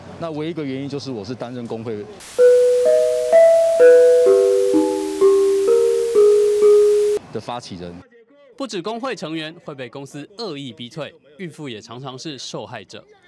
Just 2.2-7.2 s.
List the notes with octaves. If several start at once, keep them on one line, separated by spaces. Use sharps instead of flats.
B4
D#5
E5
B4
G4
D#4
G4
A#4
G#4
G#4